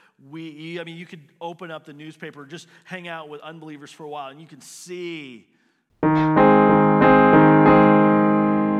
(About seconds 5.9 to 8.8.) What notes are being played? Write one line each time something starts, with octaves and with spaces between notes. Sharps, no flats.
D#3
G#3 C4 G#4
D#3
G#3 C4 G#4
D#3
G#3 C4 G#4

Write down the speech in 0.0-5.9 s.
We, I mean, you could open up the newspaper, just hang out with unbelievers for a while, and you can see